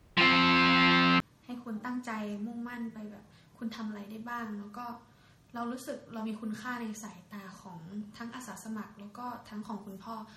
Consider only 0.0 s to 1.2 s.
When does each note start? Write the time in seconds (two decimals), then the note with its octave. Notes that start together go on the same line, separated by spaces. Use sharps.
0.18 F3 C4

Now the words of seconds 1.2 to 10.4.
ให้คุณตั้งใจมุ่งมั่นไปแบบคุณทำอะไรได้บ้าง แล้วก็เรารู้สึกเรามีคุณค่าในสายตาของทั้งอาสาสมัคร แล้วก็ทั้งของคุณพ่อ